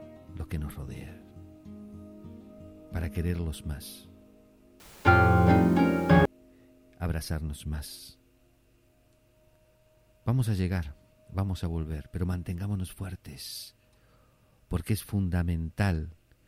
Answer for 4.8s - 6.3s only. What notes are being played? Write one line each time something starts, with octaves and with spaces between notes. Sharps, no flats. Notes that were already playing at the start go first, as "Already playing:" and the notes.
F2 A2 F4 G4 G5 F6
G3 A3 C4 D#4
C#4 A#4
A#1 E2 D#3 C#5 C#6 G#6